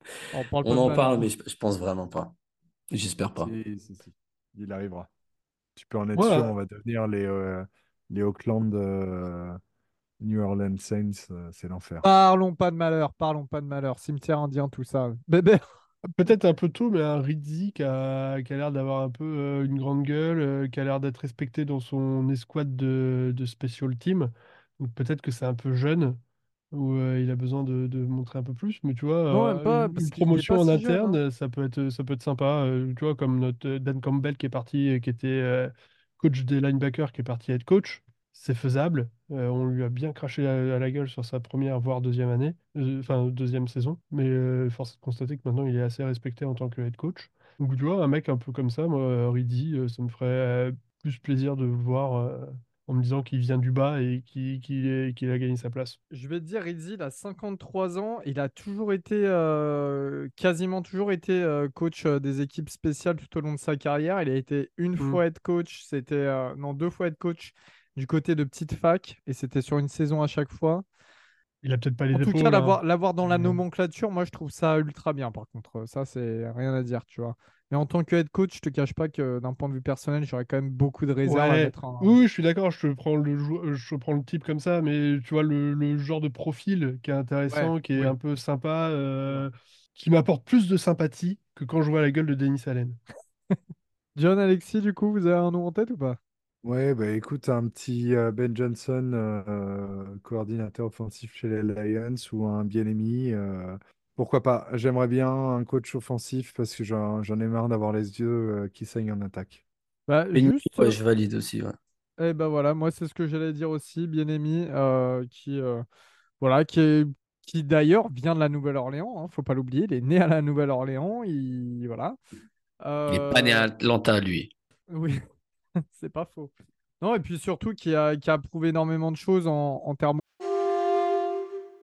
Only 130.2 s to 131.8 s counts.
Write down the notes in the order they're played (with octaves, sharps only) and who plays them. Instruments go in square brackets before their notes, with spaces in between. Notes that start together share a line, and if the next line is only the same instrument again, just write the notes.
[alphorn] F4 [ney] G4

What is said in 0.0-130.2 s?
On parle On pas en parle, mais je, je pense vraiment pas. J'espère pas. Si, si, si. Il arrivera. Tu peux en être sûr, on va devenir les, euh, les Auckland euh, New Orleans Saints. euh, c'est l'enfer. Parlons pas de malheur, parlons pas de malheur. Cimetière indien, tout ça. Bébé. Peut-être un peu tôt, mais un Rizzi qui a, qui a l'air d'avoir un peu euh, une grande gueule, euh, qui a l'air d'être respecté dans son escouade de, de special team. Donc peut-être que c'est un peu jeune, où euh, il a besoin de, de montrer un peu plus. Mais tu vois, euh, pas, une, parce une qu'il est promotion pas en si jeune, interne, hein. ça peut être, ça peut être sympa. Euh, tu vois, comme notre euh, Dan Campbell qui est parti, euh, qui était euh, coach des linebackers, qui est parti être coach. C'est faisable. Euh, on lui a bien craché à, à la gueule sur sa première, voire deuxième année, euh, enfin deuxième saison. Mais euh, force est de constater que maintenant il est assez respecté en tant que head coach. Donc tu vois, un mec un peu comme ça, moi, Riddy, ça me ferait plus plaisir de le voir en me disant qu'il vient du bas et qu'il a gagné sa place. Je vais te dire, Rizzi, il a 53 ans. Il a toujours été, euh, quasiment toujours été euh, coach des équipes spéciales tout au long de sa carrière. Il a été une Mm. fois head coach, c'était, euh, non, deux fois head coach du côté de petite fac, et c'était sur une saison à chaque fois. Il a peut-être pas les En tout épaules. cas, hein. l'avoir dans la nomenclature, moi, je trouve ça ultra bien, par contre. Ça, c'est rien à dire, tu vois. Mais en tant que head coach, je te cache pas que d'un point de vue personnel, j'aurais quand même beaucoup de réserves à mettre un... Oui, je suis d'accord, je prends le je prends le type comme ça, mais tu vois le, le genre de profil qui est intéressant, Ouais, qui est oui. un peu sympa, euh, qui m'apporte plus de sympathie que quand je vois la gueule de Denis Allen. John, Alexis, du coup, vous avez un nom en tête ou pas? Ouais, bah écoute, un petit euh, Ben Johnson, euh, coordinateur offensif chez les Lions, ou un bien-aimé. euh, pourquoi pas? J'aimerais bien un coach offensif parce que j'en j'en ai marre d'avoir les yeux euh, qui saignent en attaque. Bah, Et juste... ouais, je valide aussi. ouais. Eh ben voilà, moi c'est ce que j'allais dire aussi, Bien-Aimé, euh, qui euh, voilà, qui est, qui d'ailleurs vient de la Nouvelle-Orléans, hein, faut pas l'oublier, il est né à la Nouvelle-Orléans, il voilà. Il est pas né à Euh, Atlanta, lui. oui, c'est pas faux. Non, et puis surtout qui a, qui a prouvé énormément de choses en, en termes